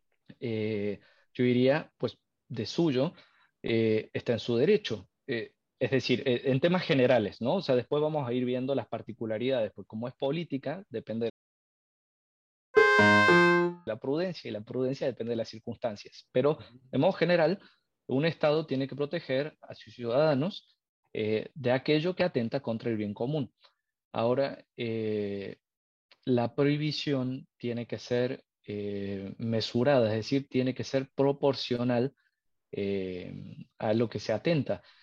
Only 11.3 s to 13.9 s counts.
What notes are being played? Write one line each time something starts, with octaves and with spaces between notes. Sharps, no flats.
G#4 C5
G#2
F3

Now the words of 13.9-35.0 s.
la prudencia y la prudencia depende de las circunstancias. Pero, de modo general, un Estado tiene que proteger a sus ciudadanos de aquello que atenta contra el bien común. Ahora, la prohibición tiene que ser mesurada, es decir, tiene que ser proporcional eh, a lo que se atenta.